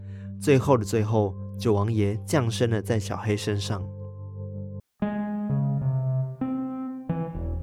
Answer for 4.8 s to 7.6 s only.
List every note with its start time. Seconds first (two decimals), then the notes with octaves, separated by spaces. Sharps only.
5.02 G#3
5.49 C#3
5.81 C3
6.41 C4
7.09 E3
7.35 E1